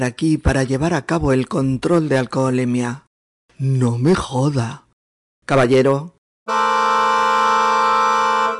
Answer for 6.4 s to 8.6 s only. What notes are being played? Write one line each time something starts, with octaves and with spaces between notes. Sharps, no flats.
A3 A#4 C5 D6 E6 F#6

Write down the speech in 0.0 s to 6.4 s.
aquí para llevar a cabo el control de alcoholemia. No me joda. Caballero,